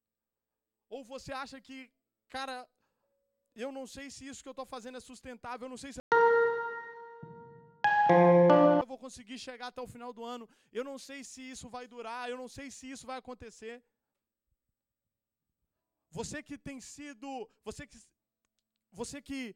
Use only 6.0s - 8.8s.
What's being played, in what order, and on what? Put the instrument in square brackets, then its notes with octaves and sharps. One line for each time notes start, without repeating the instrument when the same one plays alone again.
[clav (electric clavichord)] A#4
G#5
F3
D4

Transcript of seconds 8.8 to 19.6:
eu vou conseguir chegar até o final do ano, eu não sei se isso vai durar, eu não sei se isso vai acontecer. Você que tem sido, você que, você que